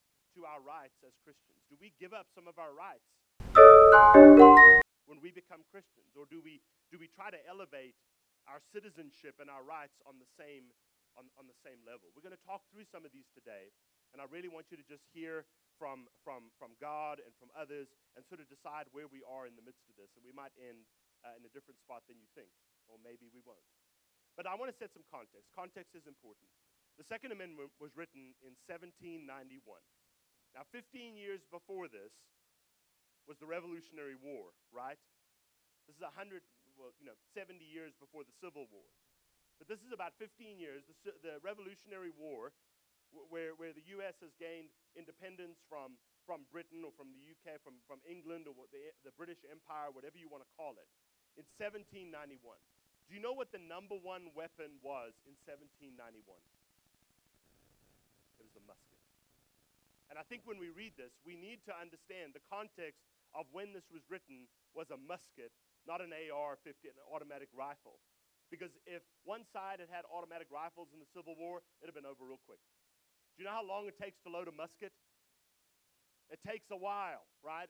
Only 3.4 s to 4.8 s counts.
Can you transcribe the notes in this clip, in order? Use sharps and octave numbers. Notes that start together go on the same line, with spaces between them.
A4 C#5 D#5 D#6 E6
G#5 C6 F#6
D4 G4 C#5 D#5
A#4 F#5 C6
A#6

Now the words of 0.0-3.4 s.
to our rights as Christians? Do we give up some of our rights